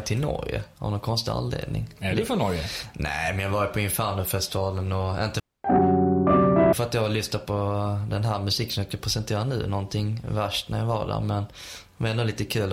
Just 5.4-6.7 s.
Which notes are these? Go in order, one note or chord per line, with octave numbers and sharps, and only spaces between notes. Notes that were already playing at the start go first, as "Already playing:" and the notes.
G5
F#2 D3 G3 F#4 F#5
D2 C3 F#3 D5 D6
E4 E5